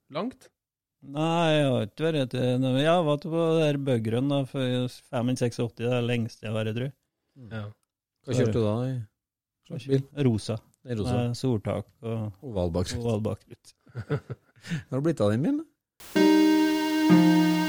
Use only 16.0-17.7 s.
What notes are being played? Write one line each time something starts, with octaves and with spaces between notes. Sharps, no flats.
G3 D#4
F3